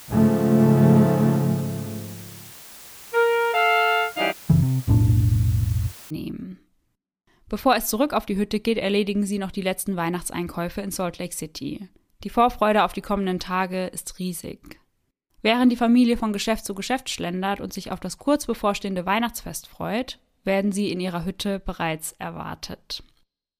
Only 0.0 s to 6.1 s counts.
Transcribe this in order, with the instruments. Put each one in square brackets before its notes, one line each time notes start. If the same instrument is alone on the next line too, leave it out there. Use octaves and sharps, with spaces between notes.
[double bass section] G#2 C#3 F3 A3
[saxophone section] A#4
A4 F5
F#2 E3 G3 D#4 F5
[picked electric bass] F#1 C#3 E3
C3
F1 B1 A2 D4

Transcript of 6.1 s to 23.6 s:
nehmen. Bevor es zurück auf die Hütte geht, erledigen sie noch die letzten Weihnachtseinkäufe in Salt Lake City. Die Vorfreude auf die kommenden Tage ist riesig. Während die Familie von Geschäft zu Geschäft schlendert und sich auf das kurz bevorstehende Weihnachtsfest freut, werden sie in ihrer Hütte bereits erwartet.